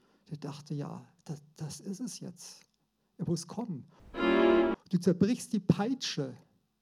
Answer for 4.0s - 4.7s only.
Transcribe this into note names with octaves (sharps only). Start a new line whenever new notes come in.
G3 A#3 C#4 E4 F4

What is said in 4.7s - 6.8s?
Du zerbrichst die Peitsche,